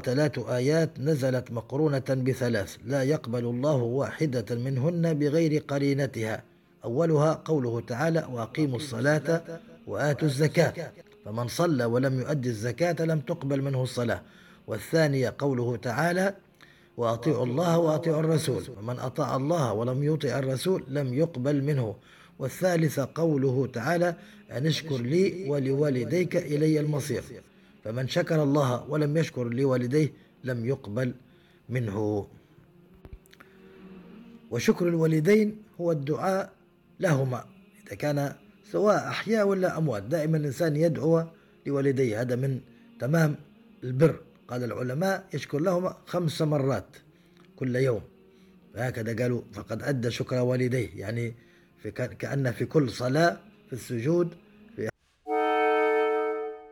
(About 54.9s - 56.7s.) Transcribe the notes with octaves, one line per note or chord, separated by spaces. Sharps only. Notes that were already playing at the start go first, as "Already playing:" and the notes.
D#4 A4 F#5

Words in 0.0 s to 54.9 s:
ثلاث آيات نزلت مقرونة بثلاث لا يقبل الله واحدة منهن بغير قرينتها. أولها قوله تعالى وأقيموا الصلاة وآتوا الزكاة. فمن صلى ولم يؤدي الزكاة لم تقبل منه الصلاة. والثانية قوله تعالى وأطيعوا الله وأطيعوا الرسول. ومن أطاع الله ولم يطع الرسول لم يقبل منه. والثالثة قوله تعالى أن اشكر لي ولوالديك إلي المصير. فمن شكر الله ولم يشكر لوالديه لم يقبل منه. وشكر الوالدين هو الدعاء لهما. إذا كان سواء أحياء ولا أموات. دائما الإنسان يدعو لوالديه. هذا من تمام البر. قال العلماء يشكر لهما خمس مرات كل يوم. هكذا قالوا فقد أدى شكر والديه يعني في كأن في كل صلاة في السجود في